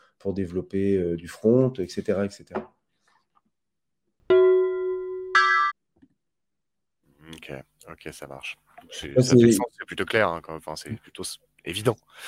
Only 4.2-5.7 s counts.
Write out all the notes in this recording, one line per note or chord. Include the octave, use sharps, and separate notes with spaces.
F#4
D6 E6 G6 G#6 B6